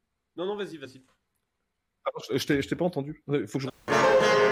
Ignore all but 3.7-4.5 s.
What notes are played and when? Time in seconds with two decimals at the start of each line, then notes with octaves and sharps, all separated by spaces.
3.88 A#2 C#3 A3
4.03 C5
4.20 G#3 A#3
4.35 C3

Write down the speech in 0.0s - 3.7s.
Non, non, vas-y, vas-y. Ah, Je, je t'ai je t'ai pas entendu. Il faut que je Ah.